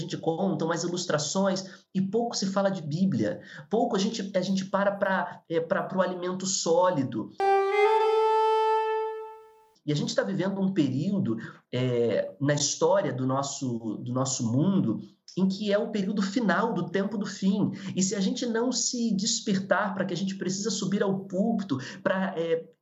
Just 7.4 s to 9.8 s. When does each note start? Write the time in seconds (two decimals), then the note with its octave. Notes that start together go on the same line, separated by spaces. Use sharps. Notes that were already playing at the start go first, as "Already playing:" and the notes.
Already playing: G4
7.71 G#4
7.86 A4
8.00 A4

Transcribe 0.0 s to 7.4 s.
a gente conta, umas ilustrações, e pouco se fala de Bíblia. Pouco a gente, a gente para para é, o alimento sólido.